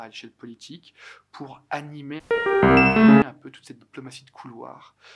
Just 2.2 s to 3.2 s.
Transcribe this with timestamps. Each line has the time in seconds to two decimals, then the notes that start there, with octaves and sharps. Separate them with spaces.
2.31 A#4
2.46 G4
2.62 C2
2.77 E7
2.96 A3
3.08 C#3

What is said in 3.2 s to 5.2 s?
un peu toute cette diplomatie de couloir,